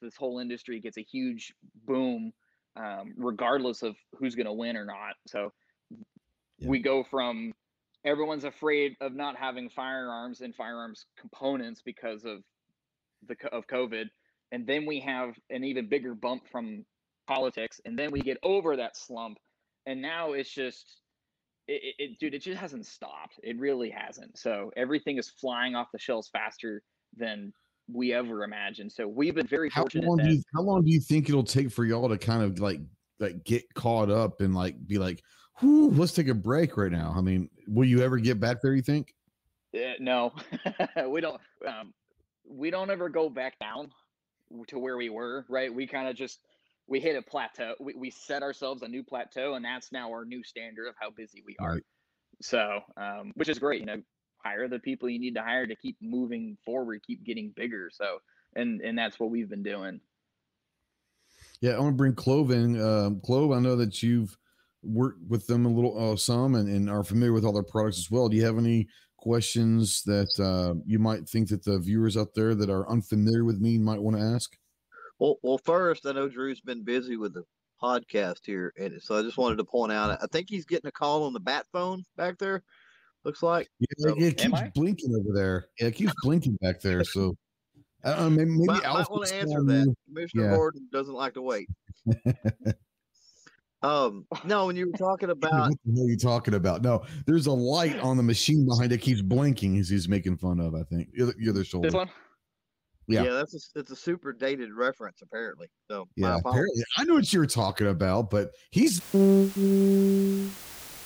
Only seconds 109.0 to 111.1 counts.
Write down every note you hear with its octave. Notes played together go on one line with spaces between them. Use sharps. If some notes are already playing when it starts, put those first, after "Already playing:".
G3
G3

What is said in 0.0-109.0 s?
this whole industry gets a huge boom um, regardless of who's going to win or not. So yeah. we go from everyone's afraid of not having firearms and firearms components because of the of COVID, and then we have an even bigger bump from politics, and then we get over that slump, and now it's just. It, it, dude, it just hasn't stopped. It really hasn't. So everything is flying off the shelves faster than we ever imagined. So we've been very how fortunate. Long do you, how long do you think it'll take for y'all to kind of like like get caught up and like be like, whew, let's take a break right now. I mean, will you ever get back there? You think? Uh, no, we don't. Um, we don't ever go back down to where we were. Right? We kind of just we hit a plateau. We, we set ourselves a new plateau, and that's now our new standard of how busy we are. Right. So, um, which is great. You know, hire the people you need to hire to keep moving forward, keep getting bigger. So, and and that's what we've been doing. Yeah, I want to bring Clove in. Um, Clove, I know that you've worked with them a little, uh, some, and, and are familiar with all their products as well. Do you have any questions that uh, you might think that the viewers out there that are unfamiliar with me might want to ask? Well, well, first, I know Drew's been busy with the podcast here, and so I just wanted to point out. I think he's getting a call on the bat phone back there. Looks like yeah, so, it keeps blinking over there. Yeah, it keeps blinking back there. So uh, maybe, maybe might, might want to answer that. Commissioner yeah. Gordon doesn't like to wait. um, no, when you were talking about what are you talking about? No, there's a light on the machine behind it keeps blinking as he's making fun of. I think the other shoulder. This one. Yeah, yeah, that's a, it's a super dated reference apparently. So yeah, apparently I know what you were talking about, but he's